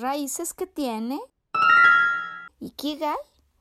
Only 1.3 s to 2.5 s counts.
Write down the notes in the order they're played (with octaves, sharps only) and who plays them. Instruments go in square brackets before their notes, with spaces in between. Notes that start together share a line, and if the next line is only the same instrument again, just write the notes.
[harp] E6
F6
A#6
B6
G#6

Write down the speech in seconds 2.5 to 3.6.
Ikigai